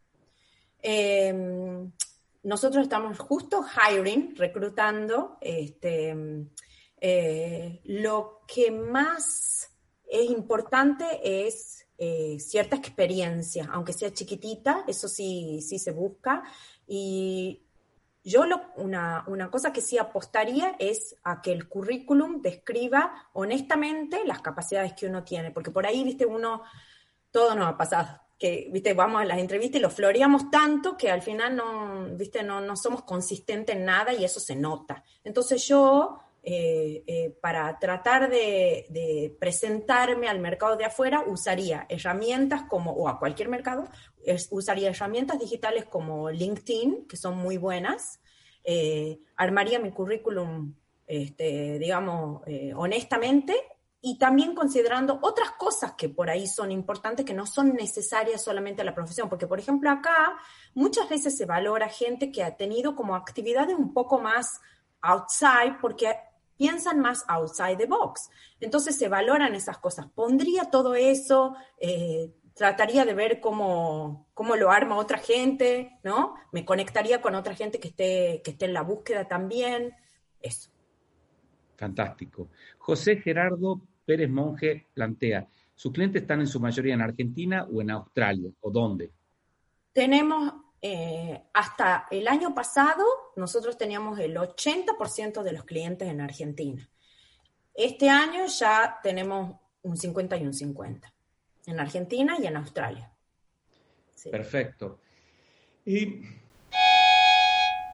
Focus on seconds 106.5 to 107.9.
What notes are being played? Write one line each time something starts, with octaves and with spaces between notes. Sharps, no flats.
F#5 G#5